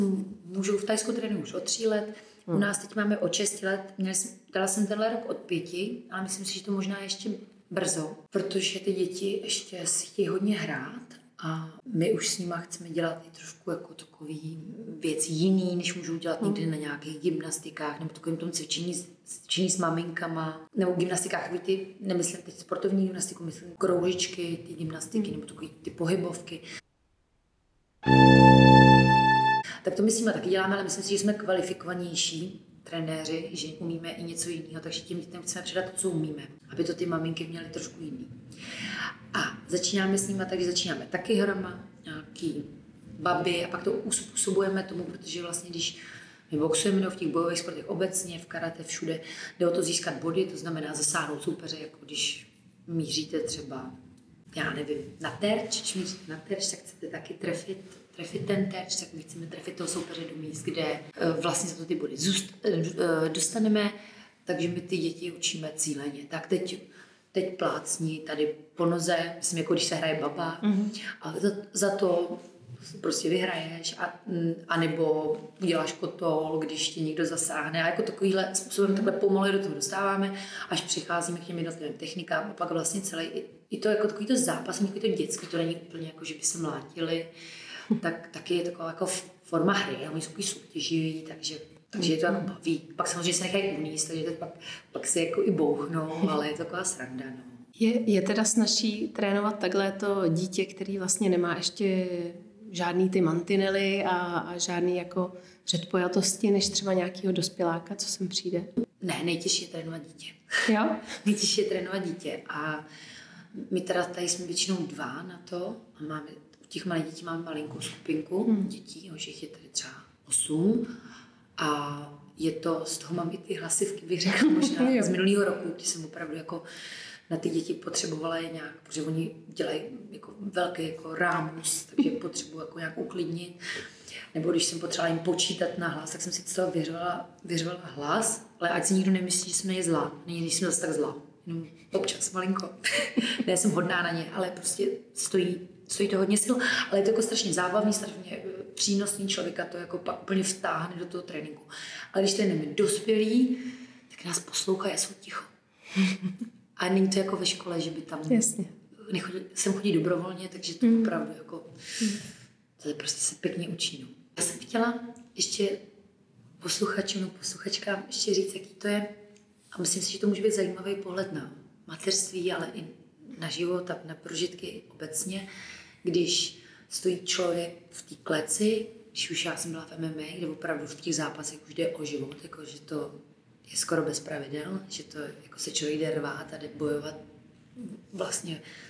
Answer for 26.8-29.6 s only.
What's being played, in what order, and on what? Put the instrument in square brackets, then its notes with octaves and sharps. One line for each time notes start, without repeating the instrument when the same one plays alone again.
[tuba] C2 [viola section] A5